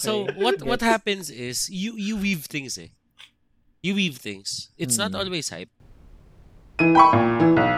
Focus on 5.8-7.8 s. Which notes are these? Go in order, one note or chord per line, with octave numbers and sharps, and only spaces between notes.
E3 D#7
G5 B5 C#6
A#2
E3
B1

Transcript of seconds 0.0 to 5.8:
So what what happens is you you weave things eh. You weave things. It's not Hmm. always hype